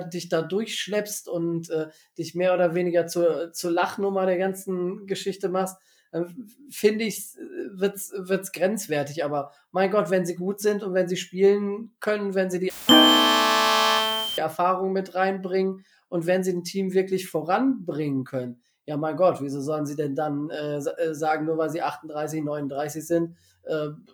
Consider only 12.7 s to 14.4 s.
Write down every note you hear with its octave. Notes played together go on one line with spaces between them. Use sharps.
A3 B3 D#4 D5 G5 G#5 C6 G7